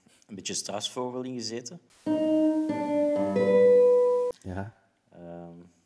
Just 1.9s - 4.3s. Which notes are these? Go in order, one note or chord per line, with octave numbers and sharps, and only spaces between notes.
D#4
D4
G2
B4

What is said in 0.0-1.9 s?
een beetje struisvogel in gezeten.